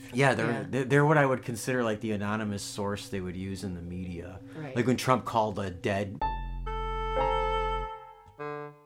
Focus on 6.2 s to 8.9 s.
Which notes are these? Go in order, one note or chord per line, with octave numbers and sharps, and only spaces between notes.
F1 A5
A4
C5 G#5 A#5
D3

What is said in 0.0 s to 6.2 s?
yeah, they're, Yeah. they're what I would consider like the anonymous source they would use in the media. Right. Like when Trump called the dead